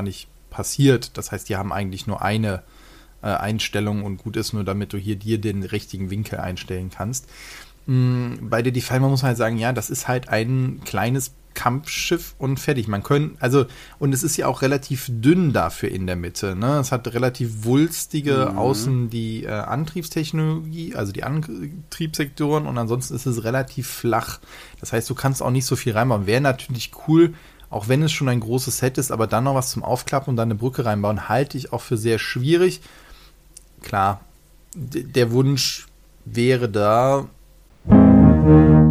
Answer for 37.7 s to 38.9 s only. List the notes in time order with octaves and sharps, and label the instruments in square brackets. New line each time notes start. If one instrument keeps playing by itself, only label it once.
[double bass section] E2 E3 [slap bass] A2 G#3 C4
[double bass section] D#2 D#3
D#2 D#3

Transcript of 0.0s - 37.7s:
nicht passiert. Das heißt, die haben eigentlich nur eine äh, Einstellung und gut ist nur, damit du hier dir den richtigen Winkel einstellen kannst. Mm, bei der Defiler muss man halt sagen, ja, das ist halt ein kleines Kampfschiff und fertig. Man können, also, und es ist ja auch relativ dünn dafür in der Mitte. Ne? Es hat relativ wulstige mhm. außen die äh, Antriebstechnologie, also die Antriebssektoren und ansonsten ist es relativ flach. Das heißt, du kannst auch nicht so viel reinbauen. Wäre natürlich cool, auch wenn es schon ein großes Set ist, aber dann noch was zum Aufklappen und dann eine Brücke reinbauen, halte ich auch für sehr schwierig. Klar, der Wunsch wäre da,